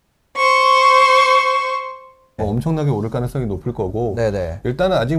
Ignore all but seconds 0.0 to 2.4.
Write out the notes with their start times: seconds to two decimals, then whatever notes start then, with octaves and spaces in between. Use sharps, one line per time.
0.37 C5 C#6